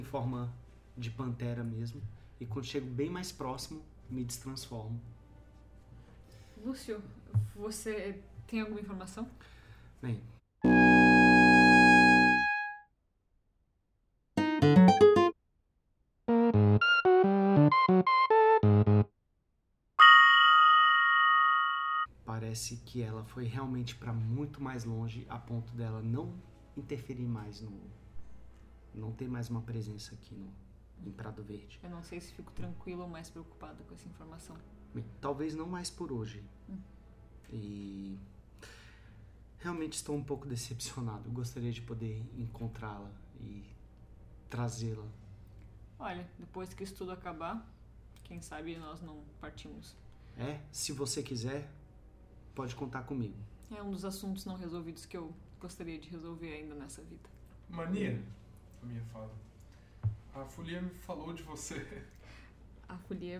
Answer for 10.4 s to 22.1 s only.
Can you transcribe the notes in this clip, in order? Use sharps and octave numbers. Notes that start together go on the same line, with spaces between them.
B1 G#5
D#4
D3
F#3
G5
G#4
F4
A#3
G#2
F6
F#4
G3
D3
C6
F#3
C6
A4
G#2
G#2
C#6 D#6 F6 A#6 F#7